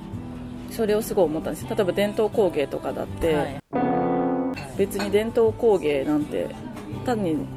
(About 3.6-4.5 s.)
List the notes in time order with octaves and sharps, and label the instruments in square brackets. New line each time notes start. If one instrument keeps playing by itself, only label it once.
[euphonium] F2 [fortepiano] C#3 B3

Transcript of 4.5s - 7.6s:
別に伝統工芸なんて単に